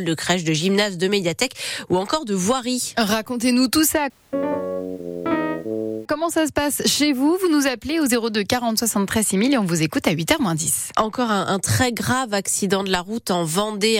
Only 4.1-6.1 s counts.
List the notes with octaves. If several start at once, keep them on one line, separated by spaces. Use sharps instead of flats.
F#2 C#4
D4
C#4
F2
E4
E2 D#4
A2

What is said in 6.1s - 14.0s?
Comment ça se passe chez vous? Vous nous appelez au 02 40 73 6000 et on vous écoute à 8h moins 10. Encore un, un très grave accident de la route en Vendée.